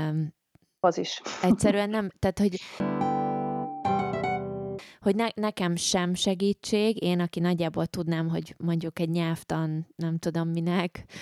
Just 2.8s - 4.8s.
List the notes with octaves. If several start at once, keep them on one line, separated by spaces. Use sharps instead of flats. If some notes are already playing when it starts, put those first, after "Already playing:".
Already playing: D2 D3 G3 B3 E4
G5
E2 C3 G3 G5
F#5
E5
F#5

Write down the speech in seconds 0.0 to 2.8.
az is. Egyszerűen nem, tehát hogy,